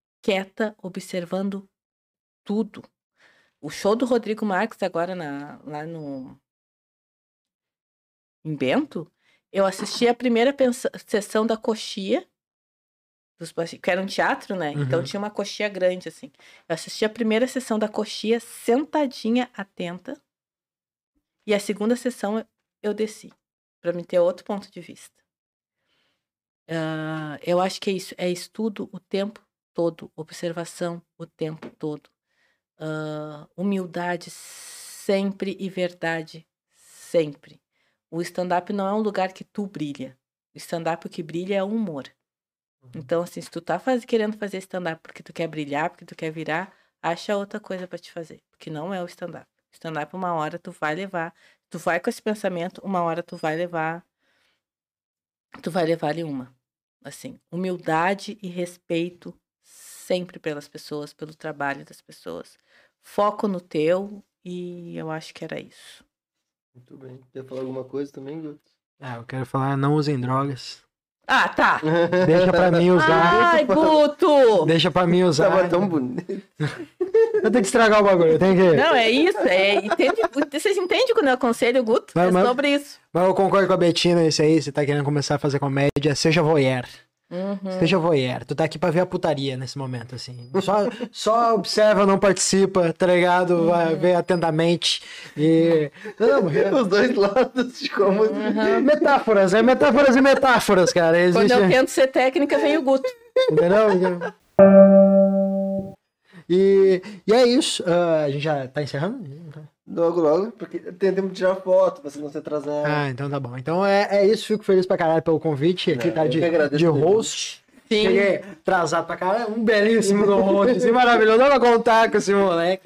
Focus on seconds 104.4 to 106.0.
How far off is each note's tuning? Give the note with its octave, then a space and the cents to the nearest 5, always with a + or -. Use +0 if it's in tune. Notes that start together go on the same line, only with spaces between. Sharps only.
G3 -15 D5 +5